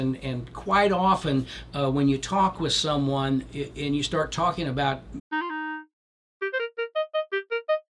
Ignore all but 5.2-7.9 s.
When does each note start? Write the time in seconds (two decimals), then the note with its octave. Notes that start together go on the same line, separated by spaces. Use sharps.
5.32 D#4
5.41 F4
5.50 D#4
6.42 G4
6.53 C5
6.59 A#4
6.78 A#4
6.96 D#5
7.14 D#5
7.33 G4
7.51 A#4
7.69 D#5